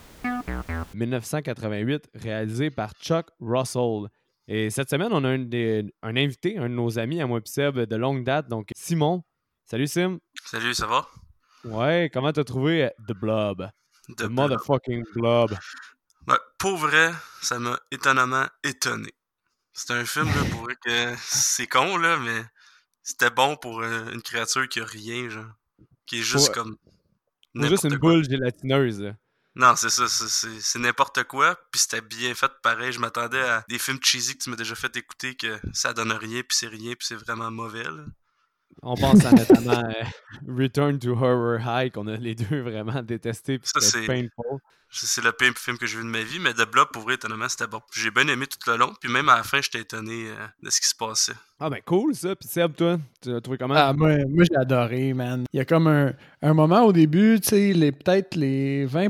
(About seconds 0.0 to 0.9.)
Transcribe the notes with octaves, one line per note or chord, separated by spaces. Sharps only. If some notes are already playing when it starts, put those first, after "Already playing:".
B3
B1
E2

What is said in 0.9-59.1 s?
1988 réalisé par Chuck Russell. Et cette semaine, on a un, des- un invité, un de nos amis à moi Seb de longue date, donc Simon. Salut Sim. Salut, ça va? Ouais, comment t'as trouvé The Blob? The motherfucking Blob. Ouais, pour vrai, ça m'a étonnamment étonné. C'est un film, là, pour vrai, que c'est con, là, mais c'était bon pour euh, une créature qui a rien, genre. Qui est juste Ouais. comme. C'est juste une quoi. boule gélatineuse. là. Non, c'est ça, c'est- n'importe quoi, puis c'était bien fait pareil. Je m'attendais à des films cheesy que tu m'as déjà fait écouter que ça donne rien, puis c'est rien, puis c'est vraiment mauvais, là. On pense à notamment euh, Return to Horror High, qu'on a les deux vraiment détesté, puis Ça, c'était c'est- painful. C'est le pire film que j'ai vu de ma vie, mais The Blob, pour vrai, étonnamment, c'était bon. J'ai bien aimé tout le long, puis même à la fin, j'étais étonné euh, de ce qui se passait. Ah ben cool ça. Puis Seb, toi, tu l'as trouvé comment? Ah, moi, moi j'ai adoré, man. Il y a comme un, un moment au début, tu sais, les, peut-être les 20